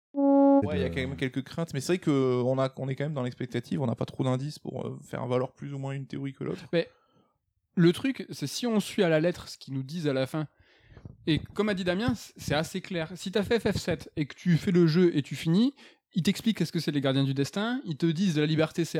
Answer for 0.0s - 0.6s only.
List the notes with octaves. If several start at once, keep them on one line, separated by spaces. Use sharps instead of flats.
C#4